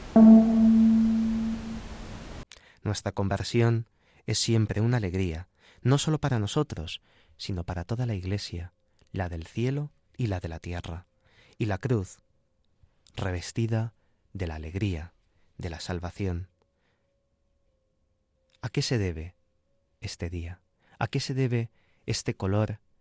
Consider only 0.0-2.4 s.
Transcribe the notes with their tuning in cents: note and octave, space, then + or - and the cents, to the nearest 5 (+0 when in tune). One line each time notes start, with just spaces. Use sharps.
A3 +30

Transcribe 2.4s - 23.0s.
Nuestra conversión es siempre una alegría, no sólo para nosotros, sino para toda la Iglesia, la del cielo y la de la tierra, y la cruz, revestida de la alegría, de la salvación. ¿A qué se debe este día? ¿A qué se debe este color